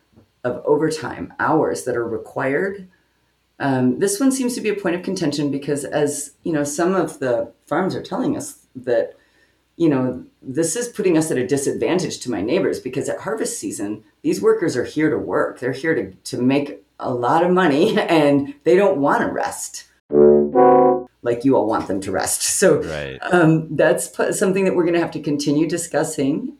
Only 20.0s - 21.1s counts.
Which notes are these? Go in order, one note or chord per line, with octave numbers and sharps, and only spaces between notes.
D2
D#2 C4 F#4 B4